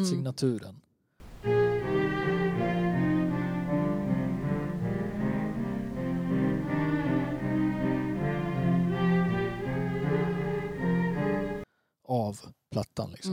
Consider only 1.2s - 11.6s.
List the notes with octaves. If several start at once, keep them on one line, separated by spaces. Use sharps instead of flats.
A#2 F3 G#4
C3 D#3 G3 G4
D3 F3
A#2 F3 F4
C3 F3 D#4
C3 F3 D4
D3 F3 G3
C3 F3
D3 F3
A#2 G3 G#3
C3 D#3 G3
C3 G3 A#3
C3 F3 C4
C3 D#3 G3
C3 D#3 G3 D4
C3 F3
C3 G3 D#4
C3 G3
D3 F3 F4
C3 F3
C3 F3 G4
A#2 G3 G4
C3 F3 G#4
D3 F3
D3 G3
C3 F3 A#4
D3 G3 G#4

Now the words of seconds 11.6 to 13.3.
av plattan liksom.